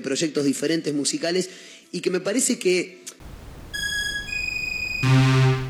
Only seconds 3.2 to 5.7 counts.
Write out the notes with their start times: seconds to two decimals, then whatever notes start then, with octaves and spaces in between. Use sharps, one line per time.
3.74 G#6
4.27 D#7
5.03 C3